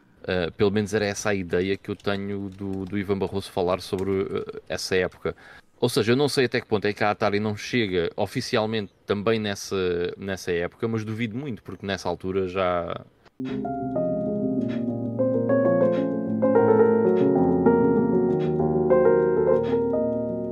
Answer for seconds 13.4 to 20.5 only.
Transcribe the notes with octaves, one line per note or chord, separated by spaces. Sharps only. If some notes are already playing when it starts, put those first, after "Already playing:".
Already playing: C3
C#2
C#2 F5
C3
F3 D#5
C#2
C#2
C3
A#2
A#2
A#2
A#2
C4 C5
A#2 A#4
C4 C#5
F3 C#5
A3 C5
C#4
A3
A2
C#4 C5
A2 A#4
A4
A2
A#4
A3
F#3
C#3
F2
F2
A#3 A#4
C#3
A#3
F#3
D#3
D#2
D#2
F#3
F#3 C5
D#2 A#4
F#3
D#2 A4
C5
A#2 A#4
C4 A#4
C4
A#2 D#5
C4
F#3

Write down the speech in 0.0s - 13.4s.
Uh, pelo menos era essa a ideia que eu tenho do, do Ivan Barroso falar sobre uh, essa época. Ou seja, eu não sei até que ponto é que a Atari não chega oficialmente também nessa, nessa época, mas duvido muito, porque nessa altura já,